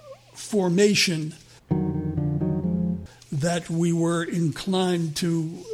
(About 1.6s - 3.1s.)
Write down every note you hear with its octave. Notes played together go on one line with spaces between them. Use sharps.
F2 D3 D#3 F#3
D#3
D3 F3
D#3 F#3
F3 G#3